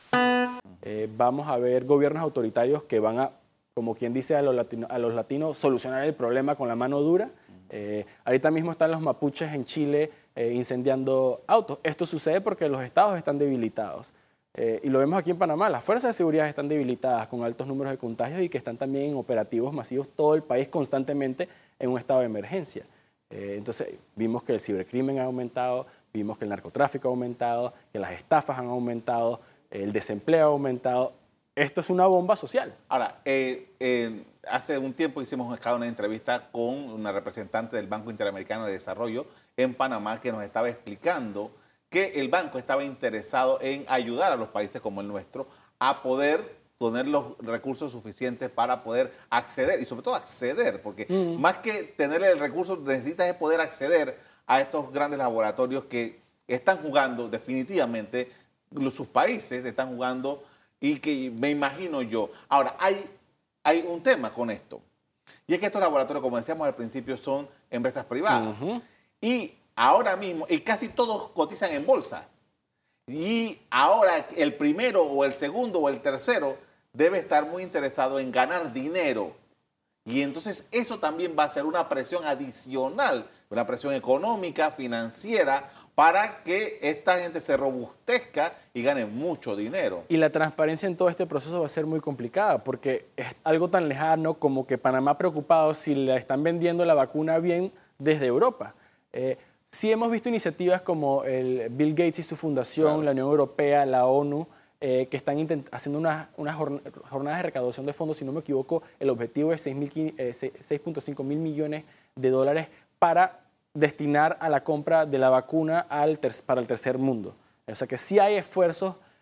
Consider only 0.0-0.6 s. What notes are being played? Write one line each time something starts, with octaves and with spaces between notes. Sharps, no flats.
B3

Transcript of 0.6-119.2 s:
Eh, vamos a ver gobiernos autoritarios que van a, como quien dice a los, a los latinos, solucionar el problema con la mano dura. Eh, ahorita mismo están los mapuches en Chile eh, incendiando autos. Esto sucede porque los estados están debilitados. y lo vemos aquí en Panamá, las fuerzas de seguridad están debilitadas con altos números de contagios y que están también en operativos masivos todo el país constantemente en un estado de emergencia. entonces vimos que el cibercrimen ha aumentado, vimos que el narcotráfico ha aumentado, que las estafas han aumentado, el desempleo ha aumentado. Esto es una bomba social. Ahora, eh, eh, hace un tiempo hicimos una entrevista con una representante del Banco Interamericano de Desarrollo en Panamá que nos estaba explicando que el banco estaba interesado en ayudar a los países como el nuestro a poder tener los recursos suficientes para poder acceder y sobre todo acceder, porque mm. más que tener el recurso necesitas es poder acceder a estos grandes laboratorios que están jugando definitivamente sus países están jugando y que me imagino yo. Ahora, hay, hay un tema con esto. Y es que estos laboratorios, como decíamos al principio, son empresas privadas. Y ahora mismo, y casi todos cotizan en bolsa. Y ahora el primero o el segundo o el tercero debe estar muy interesado en ganar dinero. Y entonces eso también va a ser una presión adicional, una presión económica, financiera, para que esta gente se robustezca y gane mucho dinero. Y la transparencia en todo este proceso va a ser muy complicada porque es algo tan lejano como que Panamá preocupado si le están vendiendo la vacuna bien desde Europa. Eh, sí hemos visto iniciativas como el Bill Gates y su fundación, la Unión Europea, la ONU, eh, que están haciendo unas una jornadas de recaudación de fondos, si no me equivoco, el objetivo es 6.5 mil millones de dólares para destinar a la compra de la vacuna para el tercer mundo. O sea que sí hay esfuerzos